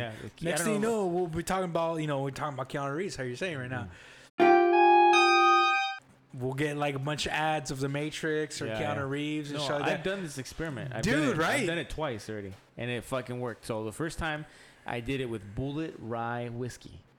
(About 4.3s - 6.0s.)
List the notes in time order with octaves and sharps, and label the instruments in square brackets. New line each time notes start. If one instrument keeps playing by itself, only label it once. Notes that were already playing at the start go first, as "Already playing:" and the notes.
[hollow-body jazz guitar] F4 G4 [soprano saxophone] G5
[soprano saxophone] G#5
[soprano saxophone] G5 [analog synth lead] D#6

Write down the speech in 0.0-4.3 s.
Yeah, Next thing you know- know, we'll be talking about, you know, we're talking about Keanu Reeves. How you're saying right now, mm.